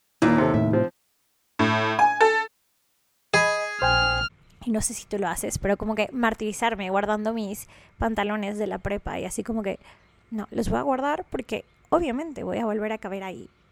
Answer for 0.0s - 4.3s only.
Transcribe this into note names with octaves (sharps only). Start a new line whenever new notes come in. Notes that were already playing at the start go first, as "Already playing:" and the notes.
D#2 A#2 E3
C3 A4
A2 C3 E5
F3 C4
A2
G#5
A4
G#4 D#5 G#5 B5
A#1 C5 G5 G#5 F6